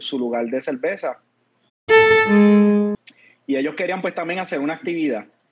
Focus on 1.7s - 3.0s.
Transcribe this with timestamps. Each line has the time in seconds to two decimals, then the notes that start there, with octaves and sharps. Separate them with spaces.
1.90 A4
2.27 G#3